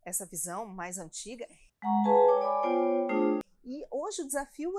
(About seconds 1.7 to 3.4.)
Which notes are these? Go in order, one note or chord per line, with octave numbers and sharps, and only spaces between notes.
G#3 F#5 A#5 C#6
G#4 B4 F5 G#5 A5
C#5 G5 D6
D5 G#5 B5 D6
B3 F4 C5 C#5 G5
A3 D4 F4 G#4 C5 D#6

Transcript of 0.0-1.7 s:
essa visão mais antiga.